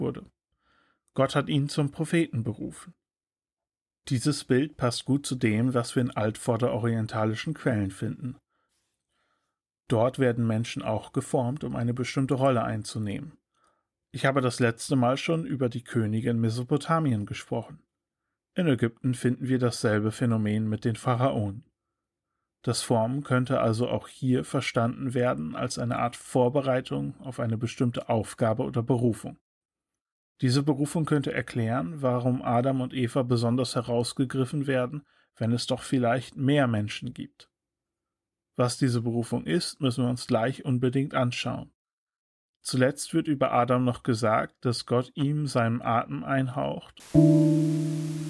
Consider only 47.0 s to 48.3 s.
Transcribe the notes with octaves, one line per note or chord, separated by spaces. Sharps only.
D#3 D4 E4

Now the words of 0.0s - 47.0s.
wurde. Gott hat ihn zum Propheten berufen. Dieses Bild passt gut zu dem, was wir in altvorderorientalischen Quellen finden. Dort werden Menschen auch geformt, um eine bestimmte Rolle einzunehmen. Ich habe das letzte Mal schon über die Könige in Mesopotamien gesprochen. In Ägypten finden wir dasselbe Phänomen mit den Pharaonen. Das Formen könnte also auch hier verstanden werden als eine Art Vorbereitung auf eine bestimmte Aufgabe oder Berufung. Diese Berufung könnte erklären, warum Adam und Eva besonders herausgegriffen werden, wenn es doch vielleicht mehr Menschen gibt. Was diese Berufung ist, müssen wir uns gleich unbedingt anschauen. Zuletzt wird über Adam noch gesagt, dass Gott ihm seinen Atem einhaucht